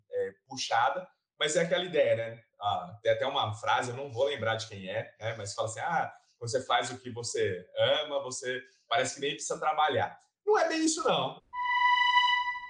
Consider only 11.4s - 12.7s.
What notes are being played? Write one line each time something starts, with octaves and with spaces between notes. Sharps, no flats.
B5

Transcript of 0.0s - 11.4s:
é, puxada, mas é aquela ideia, né? Ah, tem até uma frase, eu não vou lembrar de quem é, né? Mas fala assim: ah, quando você faz o que você ama, você parece que nem precisa trabalhar. Não é bem isso, não,